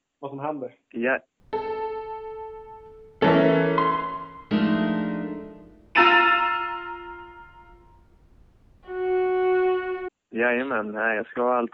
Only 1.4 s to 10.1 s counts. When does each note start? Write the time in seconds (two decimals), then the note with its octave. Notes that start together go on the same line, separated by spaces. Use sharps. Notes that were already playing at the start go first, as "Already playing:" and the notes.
1.53 A4
3.22 E3 C#4 A4 A#4 E5
3.78 C6
4.51 F3 G#3 A3 D4 D#4 A#4
5.95 F4 A#5 E6 A6 D#7 E7
8.89 F#4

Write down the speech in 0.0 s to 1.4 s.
vad som händer. Ja,